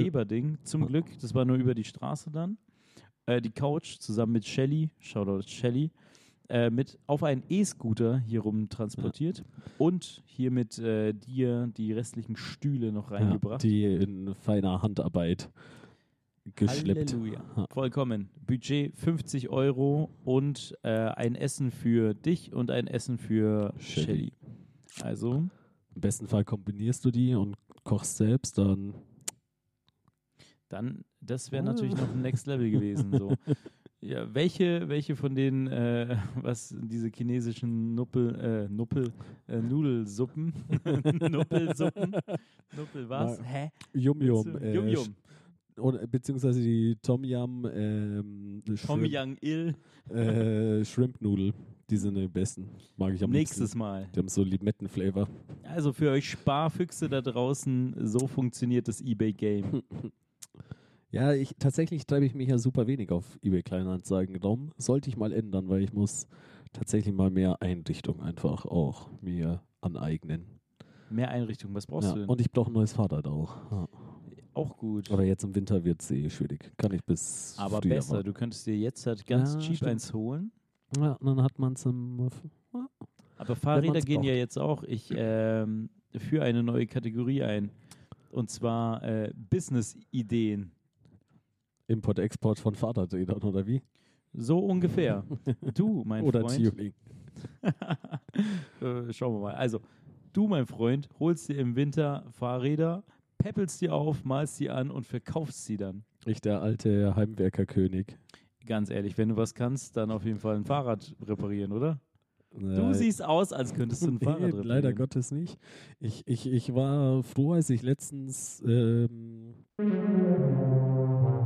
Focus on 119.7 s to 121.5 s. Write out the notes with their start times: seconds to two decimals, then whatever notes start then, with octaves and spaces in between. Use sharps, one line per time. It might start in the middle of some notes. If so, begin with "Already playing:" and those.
119.79 G#3
119.90 F#3
120.02 G#3
120.14 F#3
120.26 F3
120.38 C#3
120.50 C3
121.21 A#2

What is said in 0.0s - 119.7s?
einem Heberding. Zum Glück, das war nur über die Straße dann. Äh, die Couch zusammen mit Shelly, Shoutout Shelly, äh, mit auf einen E-Scooter hier rum transportiert und hier mit äh, dir die restlichen Stühle noch ja, reingebracht. die in feiner Handarbeit geschleppt. Halleluja. Ja. Vollkommen. Budget 50 Euro und äh, ein Essen für dich und ein Essen für Shelly. Also, Im besten Fall kombinierst du die und kochst selbst, dann dann, das wäre natürlich noch ein Next Level gewesen. So. Ja, welche, welche von den, äh, was diese chinesischen Nuppel, äh, Nuppel, äh, Nudelsuppen, Nuppelsuppen, Nuppel was? Na, Hä? Yum Yum. Äh, Yum Yum. Oder, beziehungsweise die Tom Yum ähm, Tom Shrimp, Young Il. äh, Shrimp Nudel. Die sind die besten. Mag ich am Nächstes liebsten. Mal. Die haben so Limettenflavor. Also für euch Sparfüchse da draußen, so funktioniert das eBay-Game. Ja, ich tatsächlich treibe ich mich ja super wenig auf eBay Kleinanzeigen rum. Sollte ich mal ändern, weil ich muss tatsächlich mal mehr Einrichtung einfach auch mir aneignen. Mehr Einrichtungen, was brauchst Ja, du denn? und ich brauche ein neues Fahrrad auch. Ja. Auch gut. Aber jetzt im Winter wird es eh schwierig. Kann ich bis Aber Frühjahr besser, warten. du könntest dir jetzt halt ganz Ja, cheap stimmt. eins holen. Ja, und dann hat man es im Aber Fahrräder gehen ja braucht. jetzt auch. Ich ähm, führe eine neue Kategorie ein. Und zwar äh, Business-Ideen. Import-Export von Fahrradrädern oder wie? So ungefähr. Du, mein oder Freund. Tuning. Äh, schauen wir mal. Also, du, mein Freund, holst dir im Winter Fahrräder, peppelst die auf, malst die an und verkaufst sie dann. Ich, der alte Heimwerkerkönig. Ganz ehrlich, wenn du was kannst, dann auf jeden Fall ein Fahrrad reparieren, oder? Du Äh, siehst aus, als könntest du ein Nee, Fahrrad reparieren. leider Gottes nicht. Ich, ich, ich war froh, als ich letztens ähm,